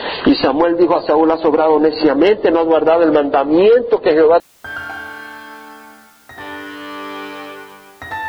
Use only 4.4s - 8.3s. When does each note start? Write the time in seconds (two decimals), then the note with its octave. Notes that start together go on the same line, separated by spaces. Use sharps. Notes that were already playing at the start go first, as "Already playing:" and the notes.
4.64 A3 D4 A4 G6
4.76 F6
4.89 G5 G6
6.29 A#6
6.38 G2 D3 G3 D4 G4 A5 A6
8.02 A#6
8.11 A5 A6